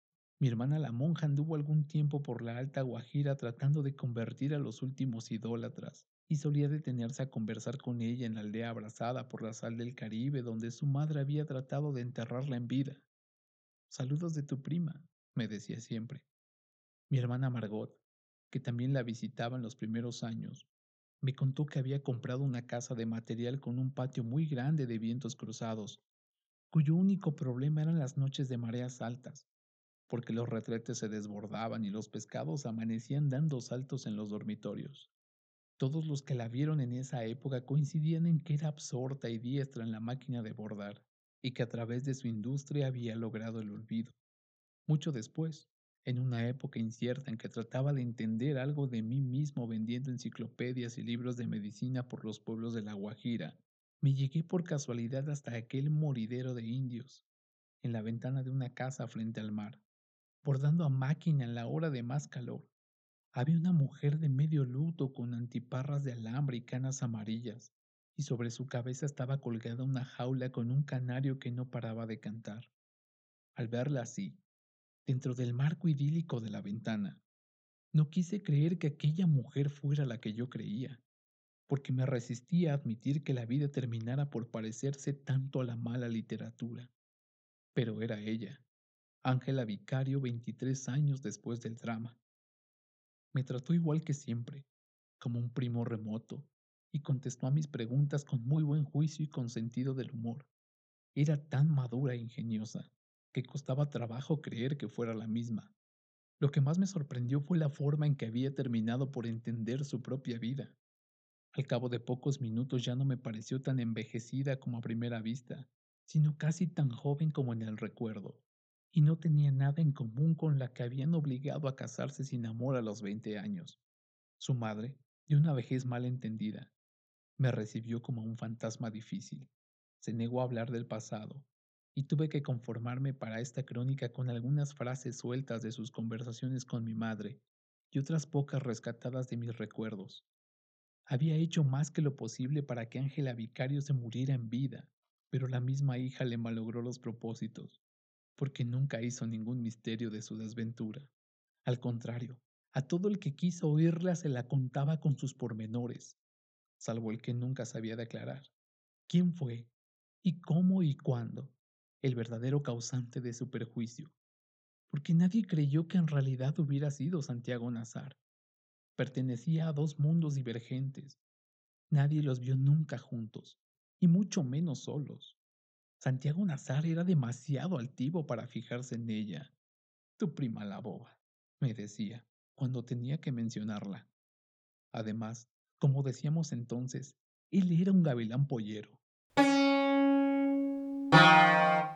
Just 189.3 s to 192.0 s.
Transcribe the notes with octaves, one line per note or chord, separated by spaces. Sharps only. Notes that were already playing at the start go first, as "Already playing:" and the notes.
C#4
D#3 F3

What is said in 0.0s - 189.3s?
mi hermana la monja anduvo algún tiempo por la alta Guajira tratando de convertir a los últimos idólatras, y solía detenerse a conversar con ella en la aldea abrazada por la sal del Caribe donde su madre había tratado de enterrarla en vida. Saludos de tu prima, me decía siempre. Mi hermana Margot, que también la visitaba en los primeros años, me contó que había comprado una casa de material con un patio muy grande de vientos cruzados, cuyo único problema eran las noches de mareas altas, porque los retretes se desbordaban y los pescados amanecían dando saltos en los dormitorios. Todos los que la vieron en esa época coincidían en que era absorta y diestra en la máquina de bordar, y que a través de su industria había logrado el olvido. Mucho después, en una época incierta en que trataba de entender algo de mí mismo vendiendo enciclopedias y libros de medicina por los pueblos de La Guajira, me llegué por casualidad hasta aquel moridero de indios, en la ventana de una casa frente al mar, bordando a máquina en la hora de más calor, había una mujer de medio luto con antiparras de alambre y canas amarillas, y sobre su cabeza estaba colgada una jaula con un canario que no paraba de cantar. Al verla así, dentro del marco idílico de la ventana, no quise creer que aquella mujer fuera la que yo creía, porque me resistía a admitir que la vida terminara por parecerse tanto a la mala literatura. Pero era ella, Ángela Vicario, 23 años después del drama. Me trató igual que siempre, como un primo remoto, y contestó a mis preguntas con muy buen juicio y con sentido del humor. Era tan madura e ingeniosa que costaba trabajo creer que fuera la misma. Lo que más me sorprendió fue la forma en que había terminado por entender su propia vida. Al cabo de pocos minutos ya no me pareció tan envejecida como a primera vista, sino casi tan joven como en el recuerdo y no tenía nada en común con la que habían obligado a casarse sin amor a los veinte años. Su madre, de una vejez mal entendida, me recibió como un fantasma difícil. Se negó a hablar del pasado, y tuve que conformarme para esta crónica con algunas frases sueltas de sus conversaciones con mi madre y otras pocas rescatadas de mis recuerdos. Había hecho más que lo posible para que Ángela Vicario se muriera en vida, pero la misma hija le malogró los propósitos porque nunca hizo ningún misterio de su desventura. Al contrario, a todo el que quiso oírla se la contaba con sus pormenores, salvo el que nunca sabía declarar quién fue, y cómo y cuándo, el verdadero causante de su perjuicio, porque nadie creyó que en realidad hubiera sido Santiago Nazar. Pertenecía a dos mundos divergentes. Nadie los vio nunca juntos, y mucho menos solos. Santiago Nazar era demasiado altivo para fijarse en ella. Tu prima la boba, me decía, cuando tenía que mencionarla. Además, como decíamos entonces, él era un gavilán pollero.